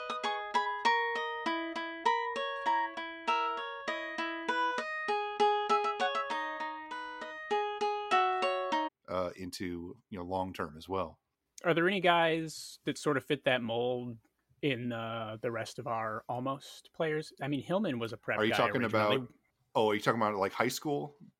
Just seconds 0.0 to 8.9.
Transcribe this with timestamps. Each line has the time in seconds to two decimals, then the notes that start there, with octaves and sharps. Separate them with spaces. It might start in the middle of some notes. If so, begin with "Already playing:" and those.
Already playing: B4 D#5
0.10 D#6
0.24 G#4 C#6
0.54 G#4 B5
0.85 A#4 C#6
1.15 D#5
1.46 E4
1.76 E4
2.05 A#4 B5
2.36 C#5
2.66 E4 A#5
2.97 E4
3.27 A#4 E5
3.57 C#5
3.88 E4 D#5
4.18 E4
4.48 B4
4.78 D#5
5.08 G#4
5.40 G#4
5.69 G#4 E5
5.84 E5
6.00 C#5 F#5
6.15 E5
6.30 D#4 D#5
6.60 D#4
6.91 B4
7.21 D#5
7.51 G#4
7.81 G#4
8.11 F#4 E5
8.42 C#5
8.72 D#4